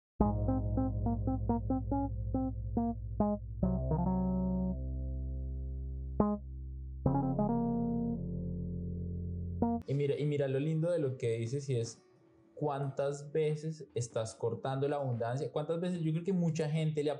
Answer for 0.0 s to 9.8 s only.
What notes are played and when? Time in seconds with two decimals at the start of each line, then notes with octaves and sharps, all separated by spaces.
0.20 A#1 G#3
0.25 G#2
0.48 C4
0.77 C4
1.06 A#3
1.27 C4
1.49 A#3
1.70 C4
1.91 C#4
2.34 C4
2.77 A#3
3.20 G#3
3.62 C2 C3 F#3
3.91 D#3
3.98 F3
4.06 F#3
6.20 G#3
7.06 F1 F2 C#3 C4
7.14 C#4
7.23 C4
7.39 G#3
7.49 A#3
9.62 A#3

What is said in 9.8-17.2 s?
Y mira, y mira lo lindo de lo que dices y es cuántas veces estás cortando la abundancia, cuántas veces yo creo que mucha gente le ha